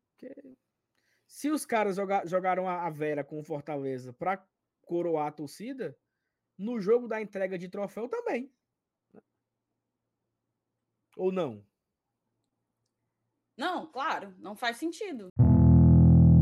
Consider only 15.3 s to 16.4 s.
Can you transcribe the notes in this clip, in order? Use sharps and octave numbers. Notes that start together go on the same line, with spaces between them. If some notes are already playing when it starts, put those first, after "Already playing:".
E2 B2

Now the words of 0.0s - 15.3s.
Porque se os caras joga, jogaram a, Vera com o Fortaleza para coroar a torcida, no jogo da entrega de troféu também. Ou não? Não, claro, não faz sentido.